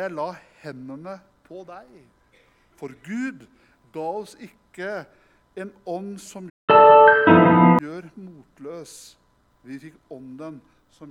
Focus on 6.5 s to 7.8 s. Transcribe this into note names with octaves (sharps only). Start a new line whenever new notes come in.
A4 D5 A5 E6
G6
F3 A3 B3 D#4 E4
F3 B3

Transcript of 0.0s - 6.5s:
jeg la hendene på deg. For Gud ga oss ikke en ånd som